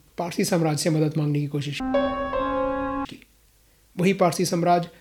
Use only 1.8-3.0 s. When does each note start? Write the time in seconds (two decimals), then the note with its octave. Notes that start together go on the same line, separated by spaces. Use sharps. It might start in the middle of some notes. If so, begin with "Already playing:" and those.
Already playing: C4
1.94 C#5
2.33 C#4 C5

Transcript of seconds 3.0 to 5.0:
की। वही पारसी साम्राज्य,